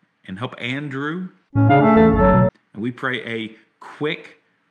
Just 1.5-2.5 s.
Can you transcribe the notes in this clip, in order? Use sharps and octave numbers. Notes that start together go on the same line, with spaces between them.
A2 C#4
C#3 D4 F5
A3 C#4
E2 A4
G1 F#3 A4
B2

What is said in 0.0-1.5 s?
and help Andrew.